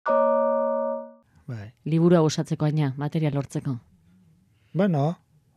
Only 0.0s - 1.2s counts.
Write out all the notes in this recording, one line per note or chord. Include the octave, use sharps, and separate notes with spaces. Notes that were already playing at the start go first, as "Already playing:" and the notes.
A#3 C#5 D#5 A#5 D6 F#6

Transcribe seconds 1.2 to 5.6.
Bai. Liburua osatzeko aina, material lortzeko. Bueno,